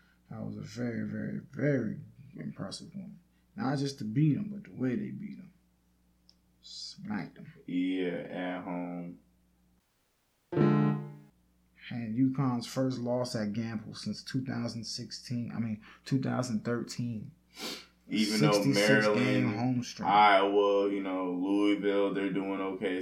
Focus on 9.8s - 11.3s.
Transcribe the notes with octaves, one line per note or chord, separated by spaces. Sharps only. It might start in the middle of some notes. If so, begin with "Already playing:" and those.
D3 F3 G#3